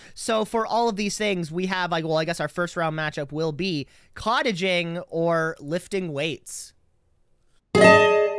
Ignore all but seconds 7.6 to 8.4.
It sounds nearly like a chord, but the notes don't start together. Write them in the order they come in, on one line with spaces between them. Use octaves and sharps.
G#4 D5 D#5 A5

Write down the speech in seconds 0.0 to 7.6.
So for all of these things, we have like, well, I guess our first round matchup will be cottaging or lifting weights.